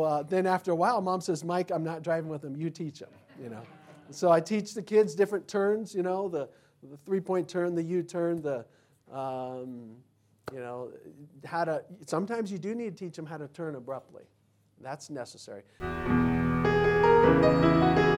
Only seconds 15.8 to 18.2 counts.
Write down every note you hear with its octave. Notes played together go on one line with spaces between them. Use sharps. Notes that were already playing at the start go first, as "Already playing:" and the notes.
Already playing: E2 F#4
E2 B2
G#4
G#4
A#4
E2 C#3 E3 B4
D#5
E4
F#4
G#4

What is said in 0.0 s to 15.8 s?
uh, then after a while, mom says, Mike, I'm not driving with him. You teach him, you know. so I teach the kids different turns, you know, the, the three point turn, the U turn, the, um, you know, how to, sometimes you do need to teach them how to turn abruptly. That's necessary.